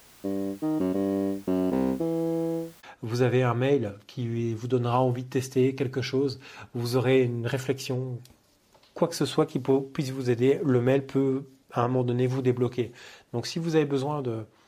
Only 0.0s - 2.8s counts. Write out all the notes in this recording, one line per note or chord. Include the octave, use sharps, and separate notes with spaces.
G2
D#3
F#2
G2
F#2
C2
E3